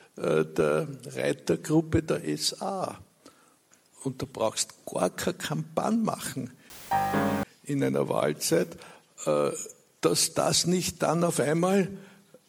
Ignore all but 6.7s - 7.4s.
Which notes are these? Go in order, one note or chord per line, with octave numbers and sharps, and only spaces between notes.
G1 G5 A#5
G2 D#3 G#3 C#4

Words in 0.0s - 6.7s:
äh, der Reitergruppe der SA und du brauchst gar keine Kampagne machen